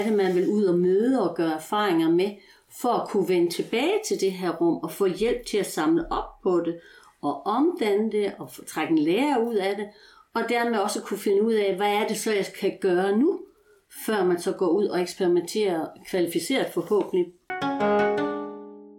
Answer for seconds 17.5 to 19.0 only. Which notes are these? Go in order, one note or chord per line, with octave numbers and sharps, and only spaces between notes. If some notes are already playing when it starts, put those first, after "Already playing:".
Already playing: F#4
C#4
G#3 A#3
F#4
D4